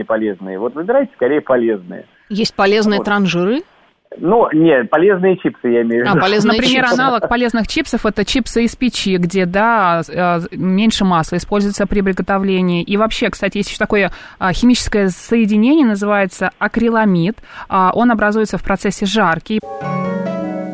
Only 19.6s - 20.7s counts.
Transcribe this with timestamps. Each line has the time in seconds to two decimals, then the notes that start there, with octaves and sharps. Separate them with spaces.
19.63 G#4 A4 C#5 G5
19.81 D3 F#3 C#5 D5 F5
20.04 C#3 G#3 G#4 A#4 C#5
20.25 E4 E5
20.39 D#4 F#5